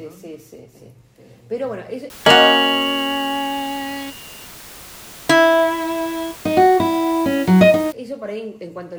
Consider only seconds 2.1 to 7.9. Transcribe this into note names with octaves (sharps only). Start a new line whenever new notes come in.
A#3 C#4 F#4 D#5 F7 F#7
E4
D#4
F#4
E4
C#4
F#3
D#5
D#4